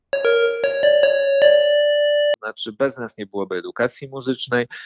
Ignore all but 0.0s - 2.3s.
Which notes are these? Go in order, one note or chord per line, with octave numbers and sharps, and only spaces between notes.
C#5
A#4
C#5
D5
C#5
D5